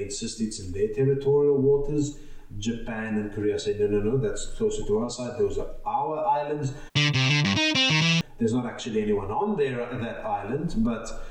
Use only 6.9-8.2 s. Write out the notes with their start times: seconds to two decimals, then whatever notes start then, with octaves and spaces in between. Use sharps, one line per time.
6.96 D3
7.14 C3
7.29 D3
7.44 G2
7.56 D#4
7.75 C4
7.90 D#3
8.01 E3